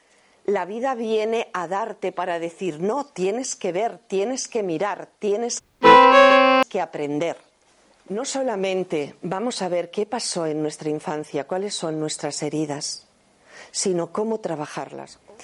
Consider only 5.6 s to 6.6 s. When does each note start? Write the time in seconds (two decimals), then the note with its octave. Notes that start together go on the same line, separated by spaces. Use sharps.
5.83 E3 A3 C4 B4
6.12 C#5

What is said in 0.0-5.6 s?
la vida viene a darte para decir, no, tienes que ver, tienes que mirar, tienes